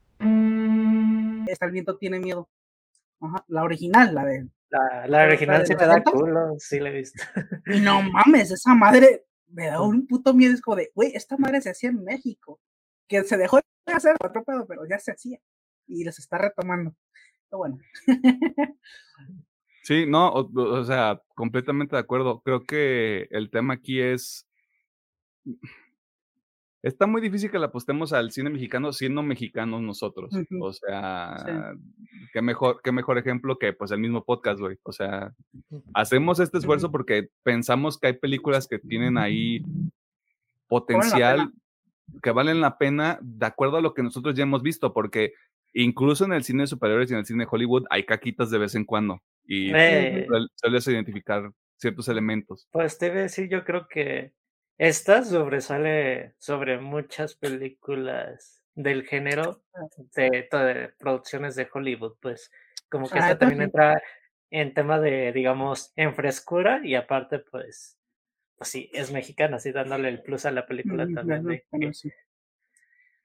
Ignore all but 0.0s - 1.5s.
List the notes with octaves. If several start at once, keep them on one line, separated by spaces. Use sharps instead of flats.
A3